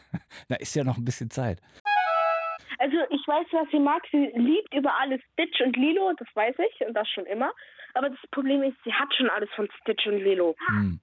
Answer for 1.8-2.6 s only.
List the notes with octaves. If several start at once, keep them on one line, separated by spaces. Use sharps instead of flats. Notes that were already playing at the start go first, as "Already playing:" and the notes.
G#5
F#5
E5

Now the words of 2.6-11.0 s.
Also ich weiß, was sie mag. Sie liebt über alles Stitch und Lilo, das weiß ich und das schon immer. Aber das Problem ist, sie hat schon alles von Stitch und Lilo. Hm.